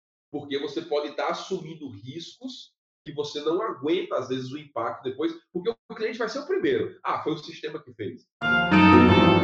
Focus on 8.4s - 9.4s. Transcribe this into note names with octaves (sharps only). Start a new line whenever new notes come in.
D#2 F3 F5 F6
F#2 D#4 A4 D#6 D7
B3 F#4 E6
G2 E3 F3 C4 A4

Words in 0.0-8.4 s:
porque você pode estar assumindo riscos que você não aguenta às vezes o impacto depois, porque o cliente vai ser o primeiro. Ah, foi o sistema que fez.